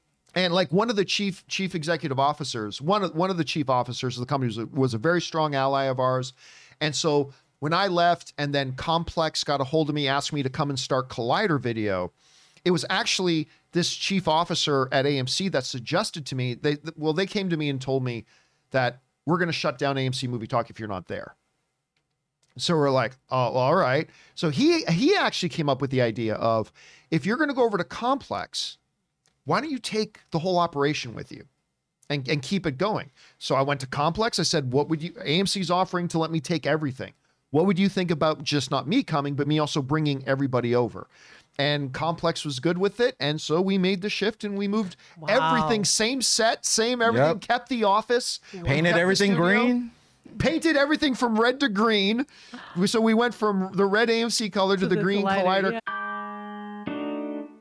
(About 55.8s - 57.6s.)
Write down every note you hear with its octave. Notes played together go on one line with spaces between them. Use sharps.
G#3 B5 D6 G6
A3 D4 D#4 F#4